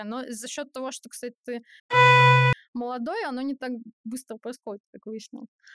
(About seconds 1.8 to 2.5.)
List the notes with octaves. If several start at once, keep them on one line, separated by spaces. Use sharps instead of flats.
C3 B4
C3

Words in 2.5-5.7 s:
молодой, оно не так быстро происходит, как выяснил.